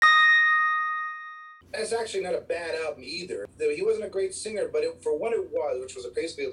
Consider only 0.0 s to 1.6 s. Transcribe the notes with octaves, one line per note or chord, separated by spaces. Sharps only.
D#6 A#6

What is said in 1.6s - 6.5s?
that's actually not a bad album either. Though He wasn't a great singer, but it, for what it was, which was basically